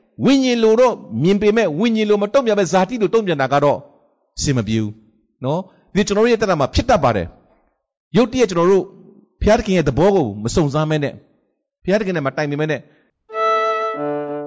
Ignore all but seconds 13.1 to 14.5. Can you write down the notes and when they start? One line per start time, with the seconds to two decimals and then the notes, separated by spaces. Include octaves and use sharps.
13.32 A4 E5
13.96 D3